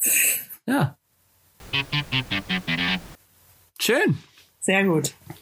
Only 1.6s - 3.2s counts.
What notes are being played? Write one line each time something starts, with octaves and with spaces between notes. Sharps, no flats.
C#3
D3
C3
G2
F#2
E2
F2
F#2